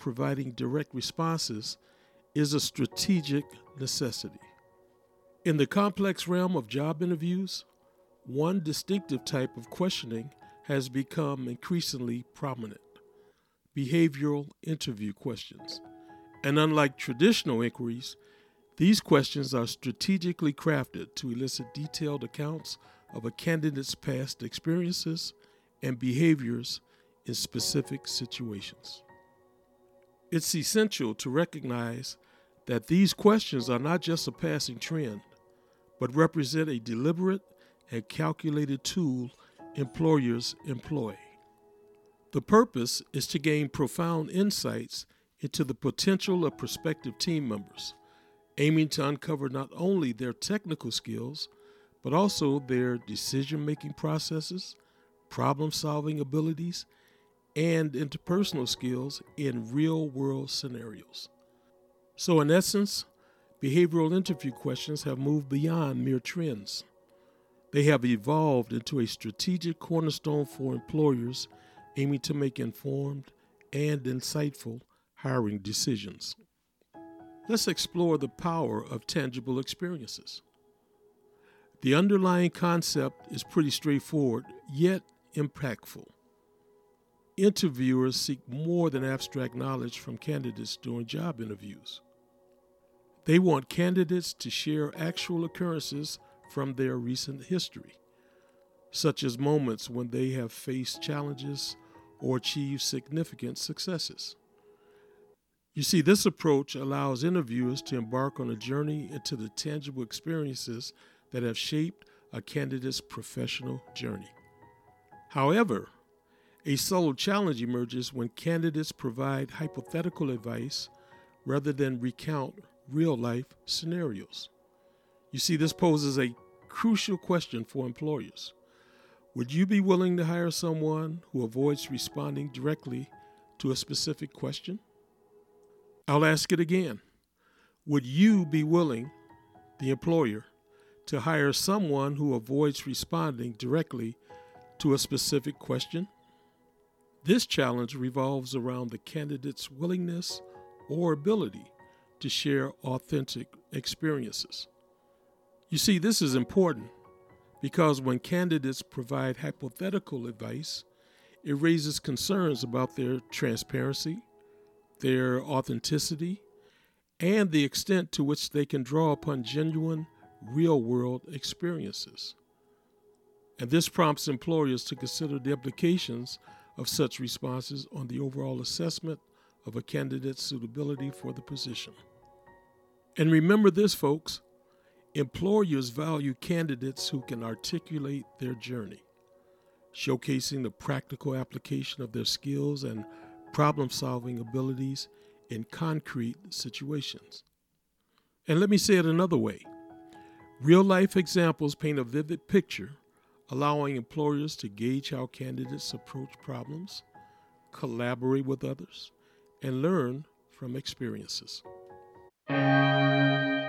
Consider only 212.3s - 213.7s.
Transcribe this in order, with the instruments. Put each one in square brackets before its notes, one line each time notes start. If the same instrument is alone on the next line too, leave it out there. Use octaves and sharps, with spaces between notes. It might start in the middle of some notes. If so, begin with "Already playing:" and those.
[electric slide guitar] C#3 [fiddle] D#5 G5